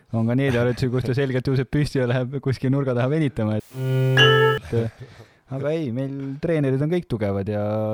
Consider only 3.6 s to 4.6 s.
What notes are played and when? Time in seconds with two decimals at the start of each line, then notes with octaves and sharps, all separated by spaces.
3.75 C3
4.17 A4 G#6 F7 F#7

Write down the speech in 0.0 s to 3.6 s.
on ka neid harjutusi, kus ta selgelt tõuseb püsti ja läheb kuskil nurga taha venitama,